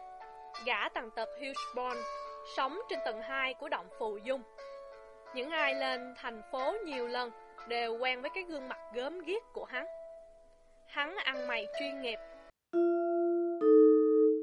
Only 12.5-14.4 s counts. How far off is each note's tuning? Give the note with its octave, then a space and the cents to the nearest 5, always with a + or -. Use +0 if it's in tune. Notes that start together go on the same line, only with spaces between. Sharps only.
F4 -20 E5 +45
D#4 +5 A4 +0